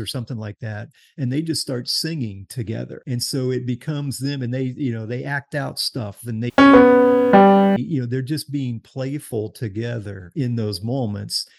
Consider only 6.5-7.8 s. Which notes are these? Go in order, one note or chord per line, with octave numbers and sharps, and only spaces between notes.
C#4
B3
G3